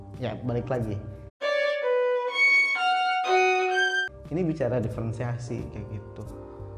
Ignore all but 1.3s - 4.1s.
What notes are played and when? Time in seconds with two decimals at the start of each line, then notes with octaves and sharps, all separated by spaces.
1.41 C#5 D5
1.81 B4
2.30 C#6 C#7
2.78 F#5 F6
3.24 F#4 D#6
3.71 G6